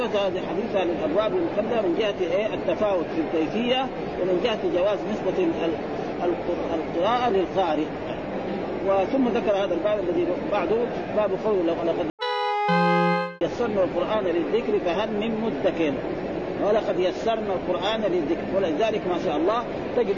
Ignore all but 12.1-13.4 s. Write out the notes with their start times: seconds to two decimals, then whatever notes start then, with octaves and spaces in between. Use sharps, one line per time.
12.21 G#4 B4
12.68 F3 C5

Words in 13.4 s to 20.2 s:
يسرنا القرآن للذكر فهل من مدكر ولقد يسرنا القرآن للذكر ولذلك ما شاء الله تجد